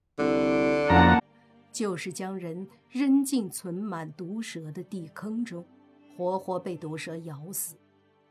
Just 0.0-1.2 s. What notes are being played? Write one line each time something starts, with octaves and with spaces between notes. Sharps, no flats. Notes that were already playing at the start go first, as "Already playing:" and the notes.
C2 D3
F#1 F2 A#3 F#5 A5 A#5